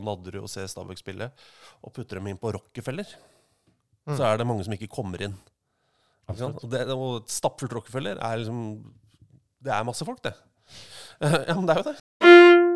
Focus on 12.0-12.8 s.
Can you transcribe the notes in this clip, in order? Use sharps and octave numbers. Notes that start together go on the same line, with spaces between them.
F4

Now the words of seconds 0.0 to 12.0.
Nadderud og ser Stabæk spille, og putter dem inn på Rockefeller, så er det mange som ikke kommer inn. Ikke? Og, det, og et stappfullt Rockefeller er liksom Det er masse folk, det. ja, men det er jo det.